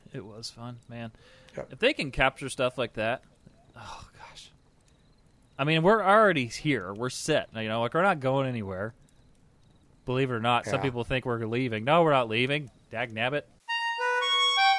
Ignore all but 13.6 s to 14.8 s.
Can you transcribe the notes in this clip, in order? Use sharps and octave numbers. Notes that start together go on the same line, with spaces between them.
A#5
B4
C#6
G5